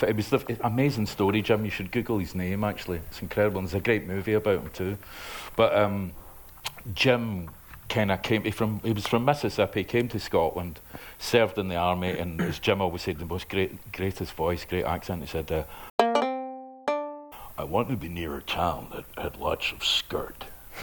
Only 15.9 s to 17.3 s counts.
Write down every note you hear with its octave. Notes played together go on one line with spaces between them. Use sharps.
A#3
D4
C4
D4